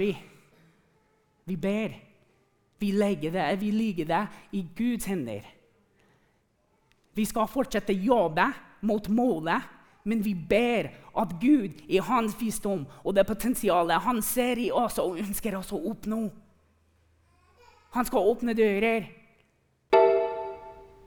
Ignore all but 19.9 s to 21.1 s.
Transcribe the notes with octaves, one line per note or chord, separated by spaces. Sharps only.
G4 A#4 E5 A5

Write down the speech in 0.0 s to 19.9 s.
vi? Vi ber. Vi legger det, vi ligger det i Guds hender. Vi skal fortsette jobbe mot målet, men vi ber at Gud i hans visdom og det potensialet han ser i oss og ønsker oss å oppnå Han skal åpne dører.